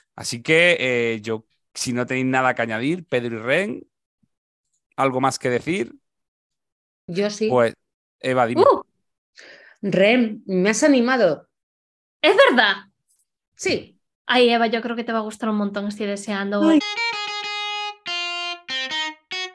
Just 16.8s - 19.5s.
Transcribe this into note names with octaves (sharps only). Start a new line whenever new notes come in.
G#4
A#4
G#4
G#4
G#4
F4
C4
D#4
F#4